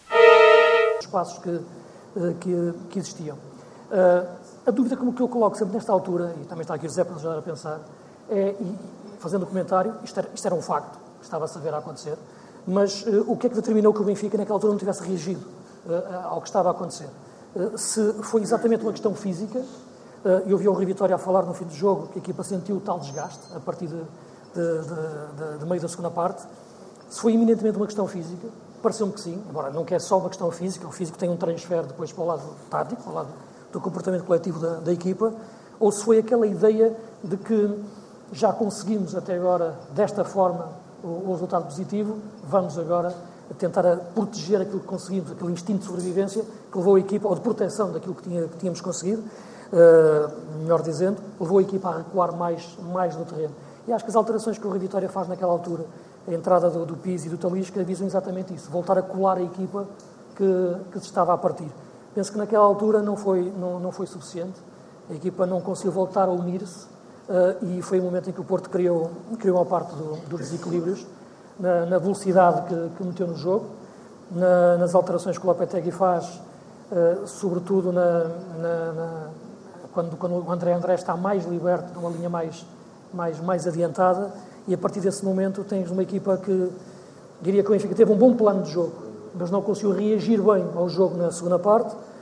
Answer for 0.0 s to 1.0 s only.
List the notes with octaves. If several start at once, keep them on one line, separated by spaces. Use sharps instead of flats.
A4 A#4 D#5 E5